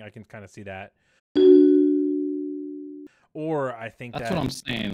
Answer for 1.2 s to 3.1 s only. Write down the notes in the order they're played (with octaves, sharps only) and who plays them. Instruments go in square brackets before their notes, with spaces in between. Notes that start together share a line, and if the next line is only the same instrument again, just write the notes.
[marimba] D4 F#4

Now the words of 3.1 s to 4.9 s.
or I think That's that what I'm saying.